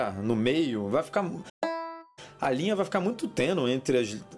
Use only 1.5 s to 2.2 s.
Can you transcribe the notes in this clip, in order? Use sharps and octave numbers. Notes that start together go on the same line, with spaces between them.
E4